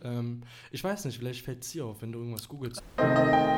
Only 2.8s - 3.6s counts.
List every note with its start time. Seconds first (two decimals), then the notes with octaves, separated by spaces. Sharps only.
2.98 C3 D#3 A3 C4 D#5
3.16 D#5
3.33 G5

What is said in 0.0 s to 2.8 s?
Ähm, ich weiß nicht, vielleicht fällt es dir auf, wenn du irgendwas googelst.